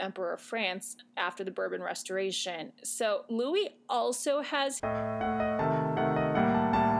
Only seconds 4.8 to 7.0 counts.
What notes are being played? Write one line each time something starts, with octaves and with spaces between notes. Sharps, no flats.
A2 A3 D#5
A2 A3 F#5
D#5
C3 D#3 A3 A5
C3 D#3 A3 F#5
D#5
A2 G3 A#3 F#5
A5
A2 G3 A#3 A5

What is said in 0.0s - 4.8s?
emperor of France after the Bourbon Restoration. So Louis also has